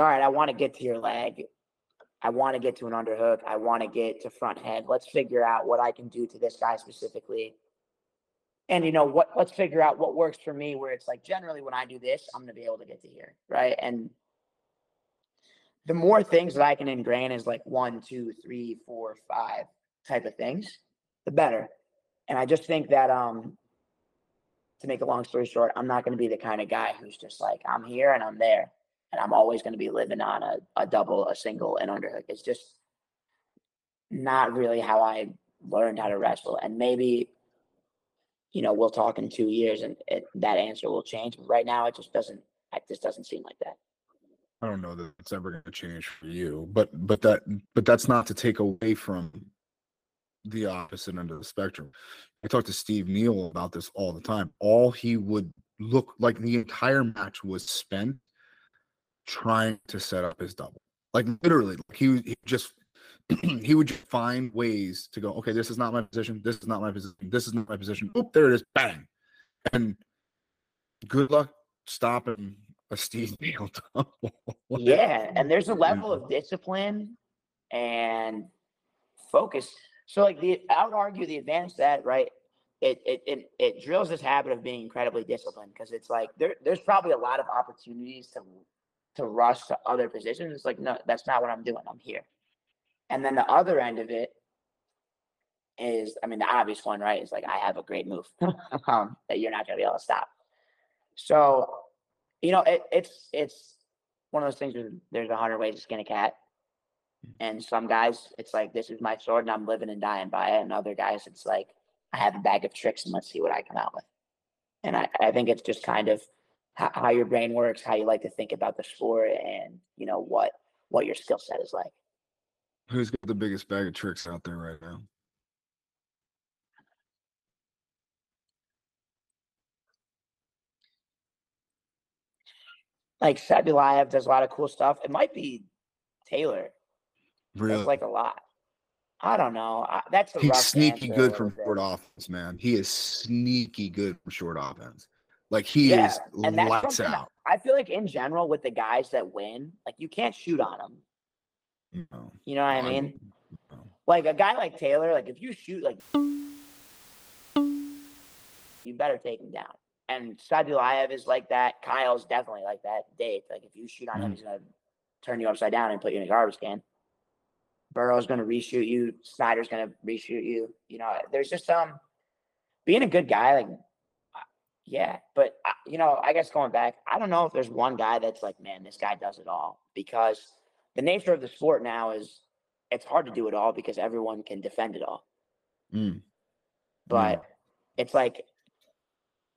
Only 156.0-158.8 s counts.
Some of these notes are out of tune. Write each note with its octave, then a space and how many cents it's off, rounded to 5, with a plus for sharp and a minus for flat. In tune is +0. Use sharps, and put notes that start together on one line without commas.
D4 -35
D4 -40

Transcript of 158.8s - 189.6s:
you better take him down. And Sadulayev is like that. Kyle's definitely like that. Dave, like if you shoot on him, Mhm. he's gonna turn you upside down and put you in a garbage can. Burroughs's gonna reshoot you. Snyder's gonna reshoot you. You know, there's just um being a good guy, like yeah. But uh, you know, I guess going back, I don't know if there's one guy that's like, man, this guy does it all because the nature of the sport now is it's hard to do it all because everyone can defend it all Mm. but it's like